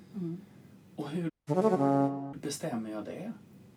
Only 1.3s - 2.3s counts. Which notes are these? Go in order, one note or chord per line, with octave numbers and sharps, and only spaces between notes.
D3
F#3
A3
F#3
C#3